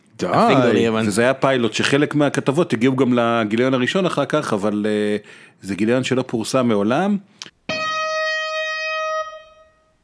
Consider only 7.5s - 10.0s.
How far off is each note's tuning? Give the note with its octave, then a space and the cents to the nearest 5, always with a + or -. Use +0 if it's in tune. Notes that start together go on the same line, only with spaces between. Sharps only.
D#5 +20